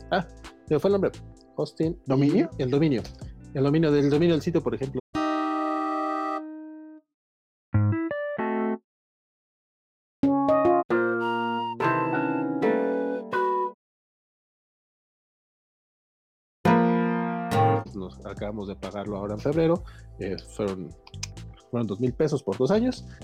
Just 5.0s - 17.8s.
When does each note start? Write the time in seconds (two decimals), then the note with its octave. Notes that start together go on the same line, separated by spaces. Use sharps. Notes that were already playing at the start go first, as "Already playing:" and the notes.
5.15 D#4 G4 D#5 E5
7.74 G#2
7.92 E4
8.11 D5
8.38 A3 C4 F#4 D#5 A5
10.23 C#4
10.49 D#5
10.65 F4
10.90 A#2 A#3 C5
11.20 A#5
11.80 C3 D#3 E3 A4 C5 A5
12.13 C#4 F#4
12.62 G3 A3 A#3 B4
13.33 F#4 B4
16.65 F3 A#3 B4
17.51 A2 C3 D#3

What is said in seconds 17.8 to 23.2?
pues, nos acabamos de pagarlo ahora en febrero. Eh, fueron fueron dos mil pesos por dos años.